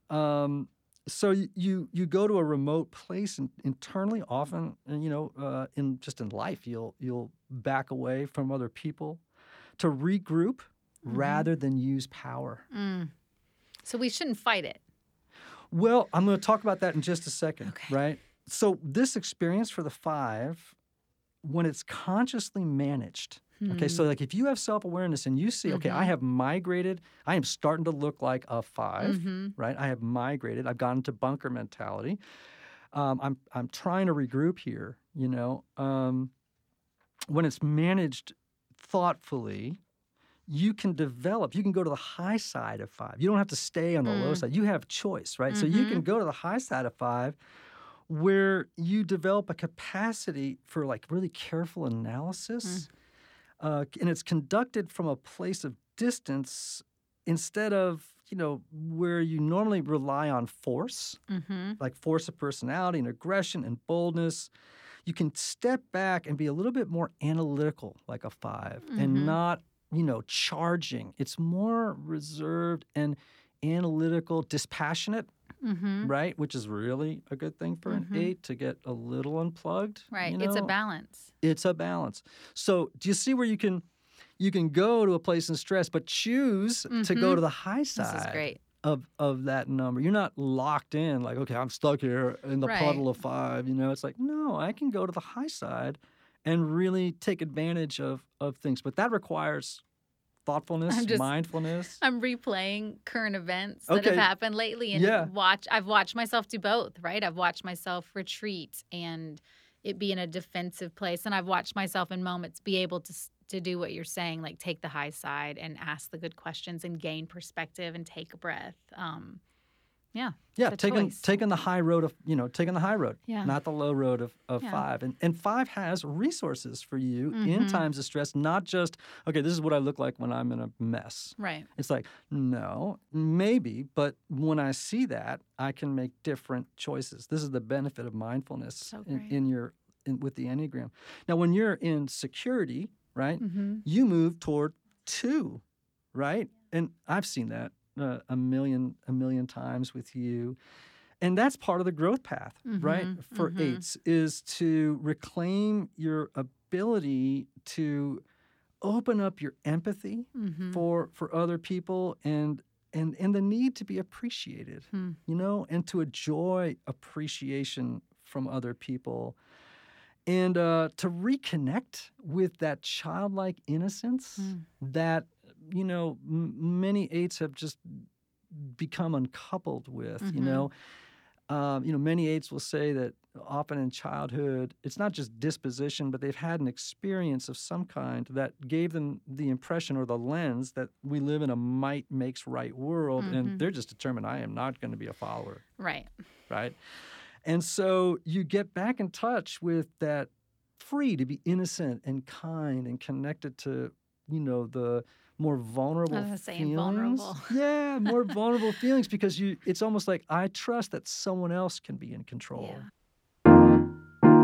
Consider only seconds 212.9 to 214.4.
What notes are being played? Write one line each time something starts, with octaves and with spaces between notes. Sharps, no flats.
F2 D#3 A#3 F4
D#3 A#3 F4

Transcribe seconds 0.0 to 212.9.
Um, so you, you you go to a remote place and internally, often, and, you know, uh, in just in life, you'll you'll back away from other people to regroup Mm-hmm. rather than use power. Mm. So we shouldn't fight it. Well, I'm going to talk about that in just a second, right? So, this experience for the five, when it's consciously managed, okay, so hmm. like if you have self awareness and you see, okay, I mm-hmm. have migrated, I am starting to look like a 5 mm-hmm. right? I have migrated, I've gone into bunker mentality. Um, I'm, I'm trying to regroup here, you know. Um, when it's managed thoughtfully, you can develop, you can go to the high side of five. You don't have to stay on the low mm. side. You have choice, right? So you can mm-hmm. go to the high side of five where you develop a capacity for like really careful analysis. Mm. Uh, and it's conducted from a place of distance instead of, you know, where you normally rely on force, mm-hmm. like force of personality and aggression and boldness. You can step back and be a little bit more analytical, like a 5 and mm-hmm. not, you know, charging. It's more reserved and analytical, dispassionate, mm-hmm. right? Which is really a good thing for an mm-hmm. eight to get a little unplugged. Right. you It's a balance. it's a balance. So do you see where you can you can go to a place in stress, but choose to go mm-hmm. to the high side great. of of that number. You're not locked in like, okay, I'm stuck here in the Right. puddle of five. You know, it's like, no, I can go to the high side and really take advantage of of things. But that requires thoughtfulness, I'm just- mindfulness. I'm replaying current events that Okay. have happened lately and Yeah. watch I've watched myself do both, right? I've watched myself retreat and it be in a defensive place and I've watched myself in moments be able to to do what you're saying like take the high side and ask the good questions and gain perspective and take a breath. Um yeah. Yeah, taking choice. taking the high road of you know taking the high road, Yeah. not the low road of, of Yeah. five. And and five has resources for you Mm-hmm. in times of stress, not just okay. This is what I look like when I'm in a mess. Right. It's like no, maybe, but when I see that, I can make different choices. This is the benefit of mindfulness So in, in your in, with the enneagram. Now, when you're in security, right, Mm-hmm. you move toward two, right, and I've seen that uh, a million a million times with you. And that's part of the growth path, Mm-hmm. right? For eights is to reclaim your ability to open up your empathy Mm-hmm. for for other people and and and the need to be appreciated Hmm. you know and to enjoy appreciation from other people and uh, to reconnect with that childlike innocence Hmm. that you know m- many eights have just become uncoupled with Mm-hmm. you know um, you know many eights will say that often in childhood it's not just disposition but they've had an experience of some kind that gave them the impression or the lens that we live in a might makes right world Mm-hmm. and they're just determined i am not going to be a follower Right. right? And so you get back in touch with that free to be innocent and kind and connected to, you know, the more vulnerable feelings. vulnerable. Yeah, more vulnerable feelings because you it's almost like I trust that someone else can be in control, Yeah.